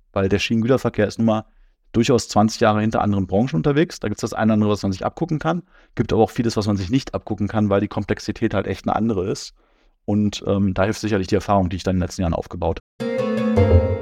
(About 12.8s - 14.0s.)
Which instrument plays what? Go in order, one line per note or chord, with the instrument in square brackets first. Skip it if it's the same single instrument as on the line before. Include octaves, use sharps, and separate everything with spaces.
[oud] A#3 C4
A3 B3
B3 C#4
[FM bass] G2 [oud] A#3 C4
[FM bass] F2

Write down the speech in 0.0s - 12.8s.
Weil der Schienengüterverkehr ist nun mal durchaus 20 Jahre hinter anderen Branchen unterwegs. Da gibt es das eine oder andere, was man sich abgucken kann. Gibt aber auch vieles, was man sich nicht abgucken kann, weil die Komplexität halt echt eine andere ist. Und ähm, da hilft sicherlich die Erfahrung, die ich dann in den letzten Jahren aufgebaut